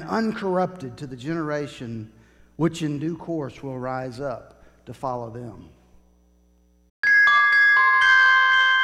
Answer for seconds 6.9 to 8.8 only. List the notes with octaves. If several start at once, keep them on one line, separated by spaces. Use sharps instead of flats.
G#6 C7
D6
G#6 C7
C6
G6 C7 G7
C6
G6 C7 G7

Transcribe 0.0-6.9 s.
uncorrupted to the generation which in due course will rise up to follow them.